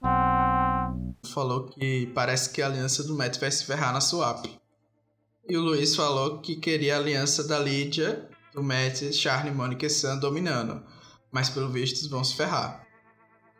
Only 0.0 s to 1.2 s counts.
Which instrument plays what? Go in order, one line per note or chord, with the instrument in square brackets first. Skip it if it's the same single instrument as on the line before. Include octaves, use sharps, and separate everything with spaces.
[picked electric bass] B1 [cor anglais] C4 [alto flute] F#5